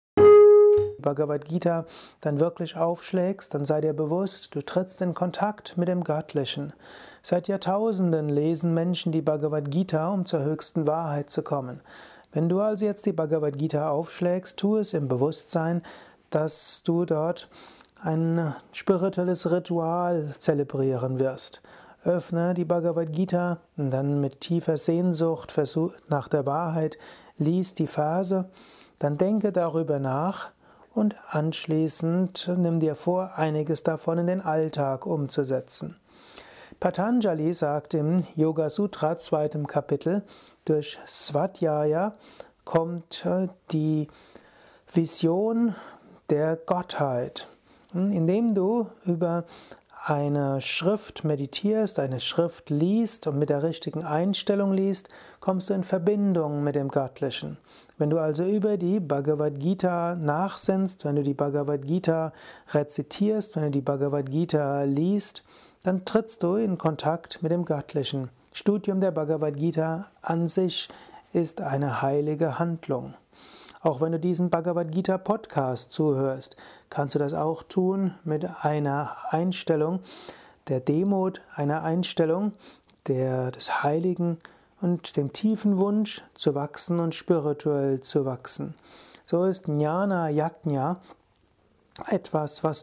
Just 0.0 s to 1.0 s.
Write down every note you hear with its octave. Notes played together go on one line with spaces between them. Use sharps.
G#4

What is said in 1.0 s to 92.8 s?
Bhagavad Gita dann wirklich aufschlägst, dann sei dir bewusst, du trittst in Kontakt mit dem Göttlichen. Seit Jahrtausenden lesen Menschen die Bhagavad Gita, um zur höchsten Wahrheit zu kommen. Wenn du also jetzt die Bhagavad Gita aufschlägst, tu es im Bewusstsein, dass du dort ein spirituelles Ritual zelebrieren wirst öffne die Bhagavad Gita und dann mit tiefer Sehnsucht versuch, nach der Wahrheit lies die Verse, dann denke darüber nach und anschließend nimm dir vor, einiges davon in den Alltag umzusetzen. Patanjali sagt im Yoga Sutra zweitem Kapitel, durch Svadhyaya kommt äh, die Vision der Gottheit. Indem du über eine Schrift meditierst, eine Schrift liest und mit der richtigen Einstellung liest, kommst du in Verbindung mit dem Göttlichen. Wenn du also über die Bhagavad Gita nachsinnst, wenn du die Bhagavad Gita rezitierst, wenn du die Bhagavad Gita liest, dann trittst du in Kontakt mit dem Göttlichen. Studium der Bhagavad Gita an sich ist eine heilige Handlung. Auch wenn du diesen Bhagavad Gita Podcast zuhörst, kannst du das auch tun mit einer Einstellung der Demut, einer Einstellung der, des Heiligen und dem tiefen Wunsch zu wachsen und spirituell zu wachsen. So ist Jnana Yajna etwas, was